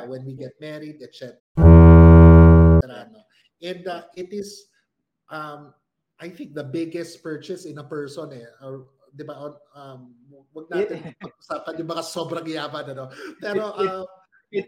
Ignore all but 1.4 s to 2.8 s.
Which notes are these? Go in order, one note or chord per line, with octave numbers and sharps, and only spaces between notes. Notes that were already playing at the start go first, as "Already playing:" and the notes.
E2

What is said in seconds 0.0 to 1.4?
when we get married etc